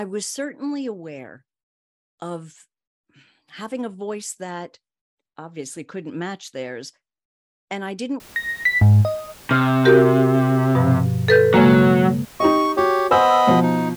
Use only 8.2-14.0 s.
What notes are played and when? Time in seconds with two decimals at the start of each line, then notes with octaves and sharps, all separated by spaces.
8.36 A#6
8.65 B6
8.81 G#2
9.05 D#5
9.51 C3 F6
9.85 F#4 G4 A#4
10.75 G2 B2 F3
11.28 A4 B4 G6
11.54 C#3 F#3 G#3 A#3
12.40 D#4 G4 D#5 C#6
12.77 F#4 G4 C#5
13.11 B3 C5 D#5 G#5 B5 E6
13.47 B2 F3
13.62 D#4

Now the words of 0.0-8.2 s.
was certainly aware of having a voice that obviously couldn't match theirs. And I didn't